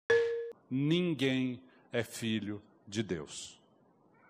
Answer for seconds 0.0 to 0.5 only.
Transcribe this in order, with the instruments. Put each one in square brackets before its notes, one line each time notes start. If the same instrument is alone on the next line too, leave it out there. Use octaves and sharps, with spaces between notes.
[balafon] A#4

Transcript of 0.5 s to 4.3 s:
ninguém é filho de Deus.